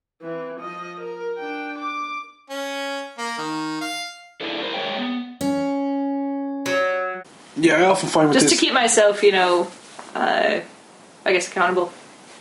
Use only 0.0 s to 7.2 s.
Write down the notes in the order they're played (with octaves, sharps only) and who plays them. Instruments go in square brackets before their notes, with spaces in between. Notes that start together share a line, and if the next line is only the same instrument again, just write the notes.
[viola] E3 C4
F3 D#5
A#4
D4 G5
D6
[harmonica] C#4
A#3
D#3
F5
[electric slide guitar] D4 E4 G#4 A4
A#4 C5
G#3 G#4 C#5 G5
B3
[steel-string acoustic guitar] C#4
[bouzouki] F#3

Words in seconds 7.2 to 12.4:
Yeah, I often find with just this. to keep myself, you know, uh, I guess accountable